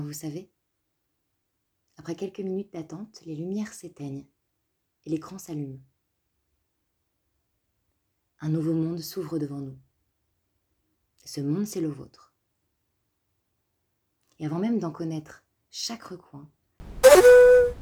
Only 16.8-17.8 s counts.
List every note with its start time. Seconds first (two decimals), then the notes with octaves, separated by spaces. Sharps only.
17.04 C5
17.10 D5
17.16 F#4
17.22 B4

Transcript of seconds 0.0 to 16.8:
vous savez. Après quelques minutes d'attente, les lumières s'éteignent et l'écran s'allume un nouveau monde s'ouvre devant nous. ce monde, c'est le vôtre. Et avant même d'en connaître chaque recoin,